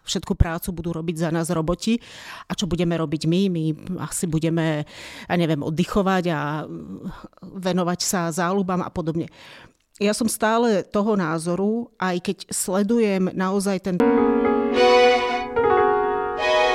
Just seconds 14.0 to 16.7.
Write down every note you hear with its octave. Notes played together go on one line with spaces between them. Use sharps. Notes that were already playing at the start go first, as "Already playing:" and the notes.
Already playing: A#3 B3 C#4
G#4
G#4
B3 F#4 B4 F#5
A#4
G#4
F#4
G#4
F#4 B4 D#5 G#5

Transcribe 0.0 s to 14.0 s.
všetku prácu budú robiť za nás roboti a čo budeme robiť my? My asi budeme, ja neviem, oddychovať a venovať sa záľubám a podobne. Ja som stále toho názoru, aj keď sledujem naozaj ten